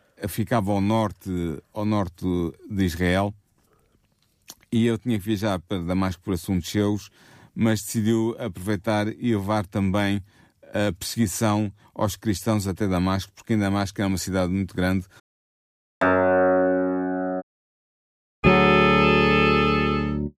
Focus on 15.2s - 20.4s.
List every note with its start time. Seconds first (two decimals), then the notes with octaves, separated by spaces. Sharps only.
16.01 F#2
18.45 D2 F#3 G#4 A4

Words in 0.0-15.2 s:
ficava ao norte, ao norte de Israel, e eu tinha que viajar para Damasco por assuntos seus, mas decidiu aproveitar e levar também a perseguição aos cristãos até Damasco, porque em Damasco era uma cidade muito grande,